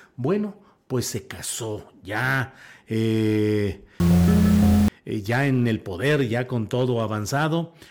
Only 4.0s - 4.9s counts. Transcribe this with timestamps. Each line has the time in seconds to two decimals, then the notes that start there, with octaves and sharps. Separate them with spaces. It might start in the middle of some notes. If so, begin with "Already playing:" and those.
Already playing: F2 F3
4.11 F2
4.28 G#3
4.45 G#3
4.62 F2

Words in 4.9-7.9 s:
eh, ya en el poder, ya con todo avanzado,